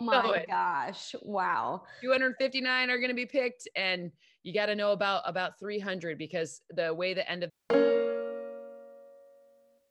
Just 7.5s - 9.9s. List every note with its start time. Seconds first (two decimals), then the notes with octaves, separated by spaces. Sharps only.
7.70 A#3 C#4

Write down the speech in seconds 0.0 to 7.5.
oh my going. gosh. Wow. 259 are going to be picked and you got to know about about 300 because the way the end of